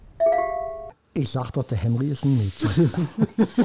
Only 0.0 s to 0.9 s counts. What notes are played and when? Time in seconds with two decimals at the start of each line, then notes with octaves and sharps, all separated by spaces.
0.20 E5
0.26 G#4
0.32 F5
0.38 G4